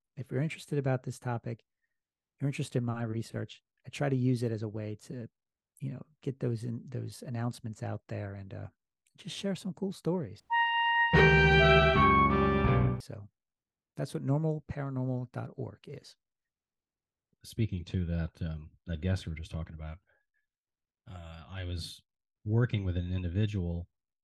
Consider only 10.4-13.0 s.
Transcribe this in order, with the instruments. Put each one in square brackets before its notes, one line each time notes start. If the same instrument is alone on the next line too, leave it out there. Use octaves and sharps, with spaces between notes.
[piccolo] A#5
[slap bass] C#2 D#3 E3 [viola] G4 G5
[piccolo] E5
[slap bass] C#2 F#2 [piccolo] C#6
[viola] G3 [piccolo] D6
[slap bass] B1 G2 C#3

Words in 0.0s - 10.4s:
If you're interested about this topic, you're interested in my research. I try to use it as a way to, you know, get those in those announcements out there and uh, just share some cool stories.